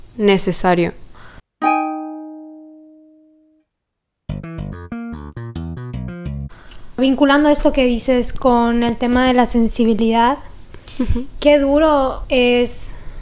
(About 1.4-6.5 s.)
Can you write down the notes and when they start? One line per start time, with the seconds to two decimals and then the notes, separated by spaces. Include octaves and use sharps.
1.62 D#4 G5 G#5
4.29 G1
4.43 E3
4.58 G1
4.72 F2
4.92 A#3
5.12 D2
5.36 A#2
5.55 E2
5.77 B2
5.93 B1
6.08 F3
6.25 C#2